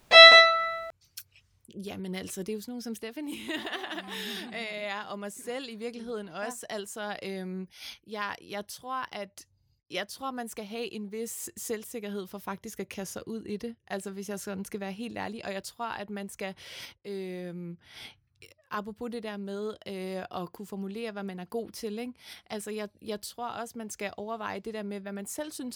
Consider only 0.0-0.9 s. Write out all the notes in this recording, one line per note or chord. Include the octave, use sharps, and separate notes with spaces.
E5